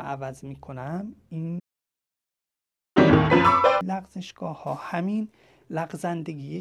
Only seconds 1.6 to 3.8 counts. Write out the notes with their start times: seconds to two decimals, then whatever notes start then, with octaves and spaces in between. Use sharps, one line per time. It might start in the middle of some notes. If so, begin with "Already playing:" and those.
2.96 D#3 E3 G3 C#4 D#4 F#4
3.09 D#2 A2 D#3
3.30 F#2 F3 B4 B6
3.45 B5 C#6 D6 E6
3.64 B4 C5 D5 G5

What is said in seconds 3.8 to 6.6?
لغزشگاه ها همین لغزندگیه